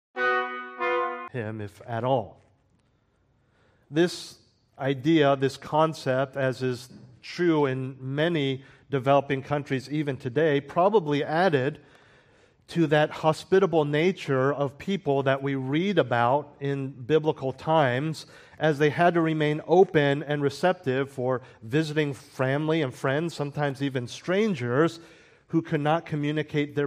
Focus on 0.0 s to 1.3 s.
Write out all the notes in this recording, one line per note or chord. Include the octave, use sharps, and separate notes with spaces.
B3 F#4
B3 F4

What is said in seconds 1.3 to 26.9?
him, if at all. This idea, this concept, as is true in many developing countries even today, probably added to that hospitable nature of people that we read about in biblical times as they had to remain open and receptive for visiting family and friends, sometimes even strangers, who could not communicate their